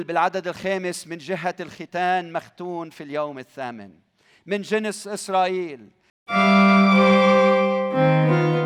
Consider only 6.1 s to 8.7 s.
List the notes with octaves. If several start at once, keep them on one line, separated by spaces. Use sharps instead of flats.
G3 E5 F5 D6
G4 C5
D#3 C4
B3 F4